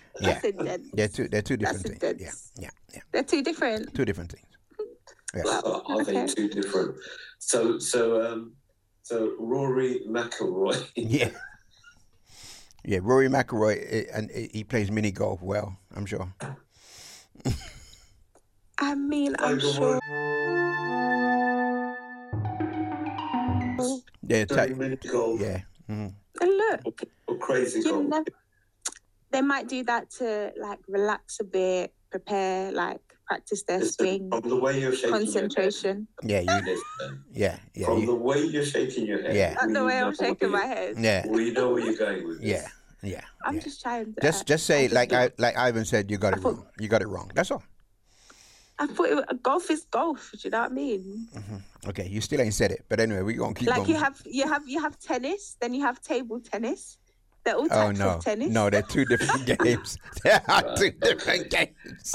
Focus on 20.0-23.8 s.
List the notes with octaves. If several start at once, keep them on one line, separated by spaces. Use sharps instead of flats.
D3 A5
F4
B3
B3
G#2
F#5
D#4
F#5
D4
G5
A#5
B3
G2
B6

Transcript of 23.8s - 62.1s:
Woods Yeah, doing mini golf yeah. mhm. And look, or crazy you golf. never, they might do that to like relax a bit, prepare, like practice their swing, From the way you're shaking concentration. Yeah, your you. head, listen, Yeah, yeah, from you, the way you're shaking your head, Yeah. Not the way I'm shaking my head. yeah, you- We know where you're going with this. yeah, yeah. I'm yeah. just trying to. Just, just say like I, like Ivan said, you got it wrong. You got it wrong. That's all. I thought it, was- golf is golf. Do you know what I mean? Mm-hmm. Okay, you still ain't said it, but anyway, we gonna keep like going. you have, you have, you have tennis, then you have table tennis. They're all oh types no, of tennis. no, they're two different games. They are two different games.